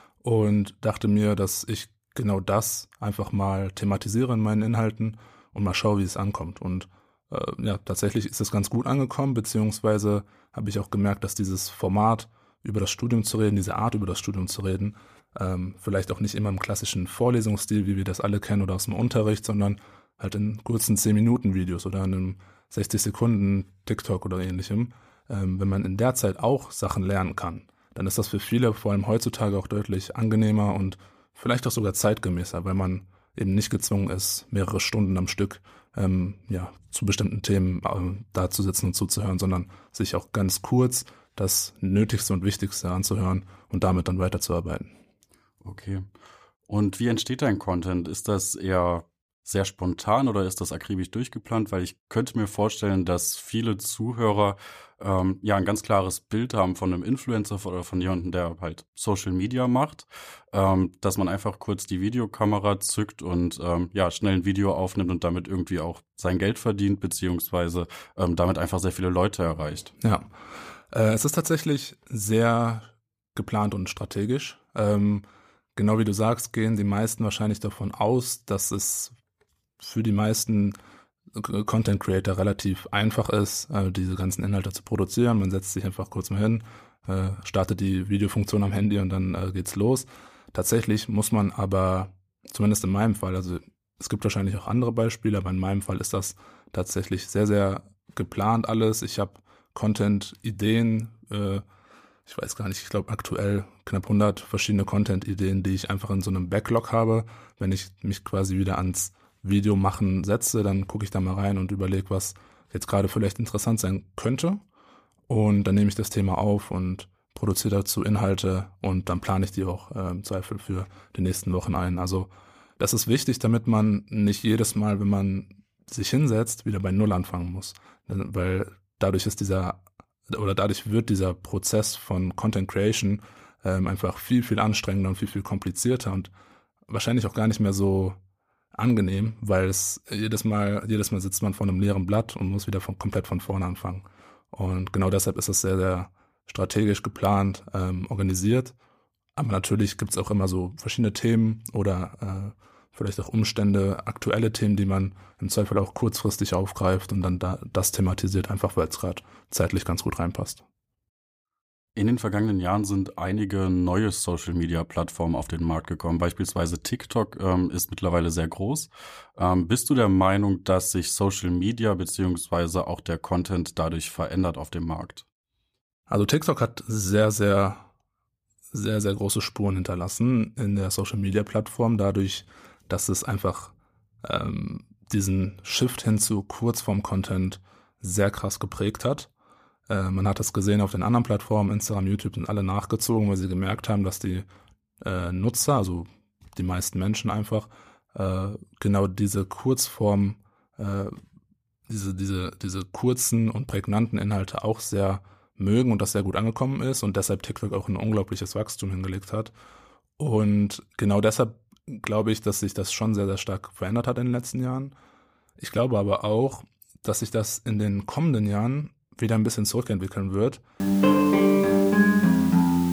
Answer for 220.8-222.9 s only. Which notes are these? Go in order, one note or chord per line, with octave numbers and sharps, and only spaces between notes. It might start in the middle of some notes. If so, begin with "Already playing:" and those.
Already playing: G2
D3 C5
G3
G2
G#3
F2
F2